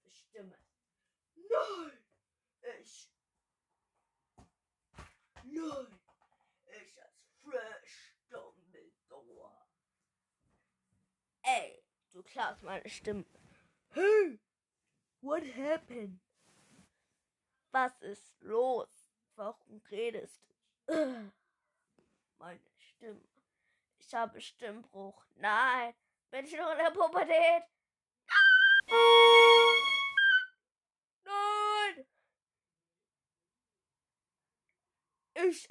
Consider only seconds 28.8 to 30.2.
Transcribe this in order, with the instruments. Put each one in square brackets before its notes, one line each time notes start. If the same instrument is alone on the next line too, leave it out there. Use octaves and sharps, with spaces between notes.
[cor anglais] A#4 [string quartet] C#6